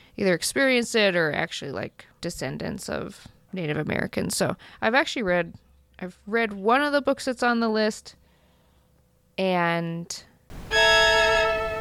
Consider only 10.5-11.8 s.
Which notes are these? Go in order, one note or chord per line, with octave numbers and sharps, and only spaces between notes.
A4 E5 A#5 G#6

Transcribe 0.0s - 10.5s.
either experienced it or actually like descendants of Native Americans. So I've actually read I've read one of the books that's on the list and